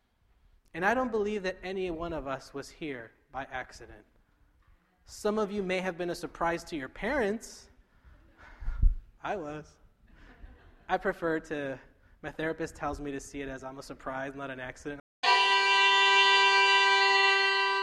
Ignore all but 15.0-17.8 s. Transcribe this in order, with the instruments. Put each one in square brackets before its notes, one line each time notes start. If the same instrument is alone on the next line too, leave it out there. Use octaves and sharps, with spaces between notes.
[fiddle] G4 B5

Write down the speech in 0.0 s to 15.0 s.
And I don't believe that any one of us was here by accident. Some of you may have been a surprise to your parents. I was. I prefer to, my therapist tells me to see it as I'm a surprise, not an accident.